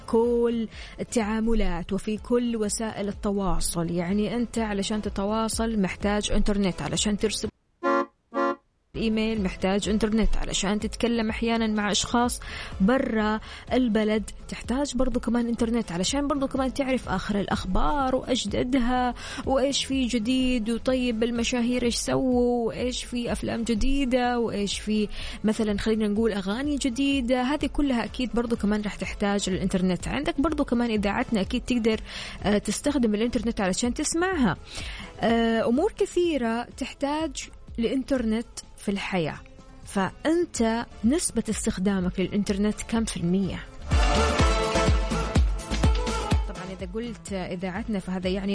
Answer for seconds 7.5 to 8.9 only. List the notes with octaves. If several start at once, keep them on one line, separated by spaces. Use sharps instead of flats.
A#3 C#4 F4
A#3 C#4 F4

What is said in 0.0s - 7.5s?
كل التعاملات وفي كل وسائل التواصل. يعني أنت علشان تتواصل محتاج إنترنت علشان ترسل